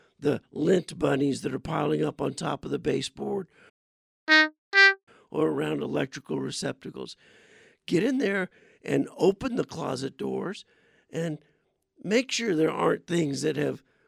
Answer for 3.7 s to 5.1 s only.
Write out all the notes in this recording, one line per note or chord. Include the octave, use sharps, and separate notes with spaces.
D#4
G4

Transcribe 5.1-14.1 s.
or around electrical receptacles. Get in there and open the closet doors and make sure there aren't things that have